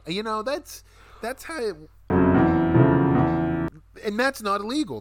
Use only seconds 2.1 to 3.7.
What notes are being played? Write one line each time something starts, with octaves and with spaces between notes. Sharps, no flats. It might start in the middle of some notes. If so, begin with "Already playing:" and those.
Already playing: F#1 F2 C#3 F#3 A3
E2
C#3 F3 A3
E2